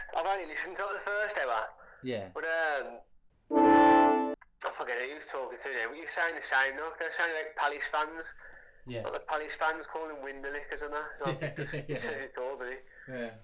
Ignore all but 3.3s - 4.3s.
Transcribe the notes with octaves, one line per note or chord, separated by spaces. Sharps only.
C4 D4 E4 A4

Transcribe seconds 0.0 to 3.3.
I've only listened to it the first hour, Yeah, but um,